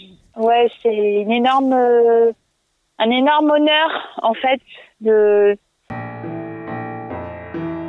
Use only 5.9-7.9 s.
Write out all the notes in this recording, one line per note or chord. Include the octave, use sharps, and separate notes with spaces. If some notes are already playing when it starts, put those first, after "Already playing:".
Already playing: A#1 A2
E3
A#1
F2
E3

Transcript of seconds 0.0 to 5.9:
ouais, c'est une énorme, euh, un énorme honneur en fait de